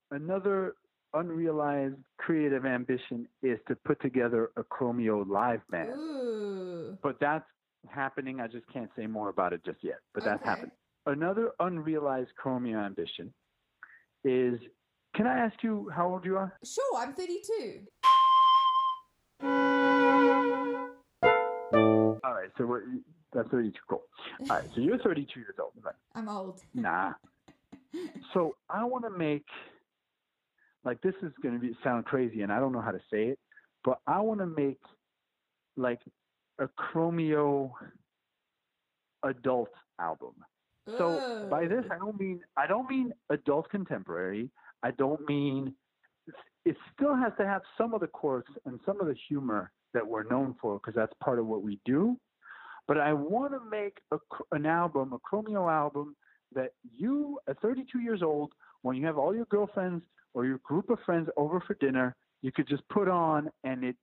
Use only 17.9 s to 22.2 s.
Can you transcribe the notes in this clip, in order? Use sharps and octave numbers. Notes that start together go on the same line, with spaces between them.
C6
C#4 B4
A4 B4 F5
A2 D5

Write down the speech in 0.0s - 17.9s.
Another unrealized creative ambition is to put together a Chromeo live band. Ooh. But that's happening. I just can't say more about it just yet. But that's Okay. happening. Another unrealized Chromeo ambition is can I ask you how old you are? Sure, I'm 32.